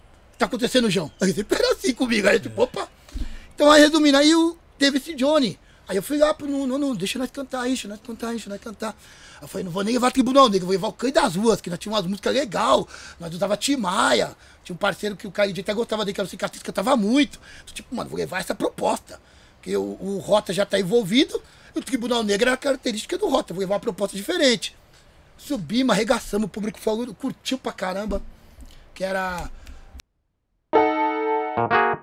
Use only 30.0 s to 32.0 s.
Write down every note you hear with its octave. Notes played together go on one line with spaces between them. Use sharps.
D#4 A4 F#5
A#2
A#3 F#4 G#4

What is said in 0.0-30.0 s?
tá acontecendo, João? Aí sempre era assim comigo. Aí eu tipo, opa. Então aí resumindo, aí o, teve esse Johnny. Aí eu fui lá pro Nuno, não, deixa nós cantar isso, nós cantar isso, nós cantar. Eu falei, não vou nem levar tribunal negro, vou levar o Cães das Ruas, que nós tínhamos umas músicas legais. Nós usava Timaya. Tinha um parceiro que o Caio até gostava dele, que era o Cicatriz, cantava muito. Então, tipo, mano, vou levar essa proposta. Porque o, o Rota já tá envolvido, e o Tribunal Negro era a característica do Rota. Vou levar uma proposta diferente. Subimos, arregaçamos, o público falou, curtiu pra caramba. Que era.